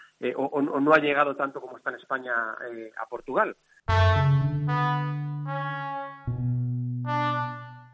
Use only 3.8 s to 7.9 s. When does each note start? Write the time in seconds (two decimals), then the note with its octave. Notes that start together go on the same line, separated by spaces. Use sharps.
3.88 F#2 A3
4.16 C#3
4.41 D3
4.68 B3
5.47 C#4
6.27 B2
7.06 D4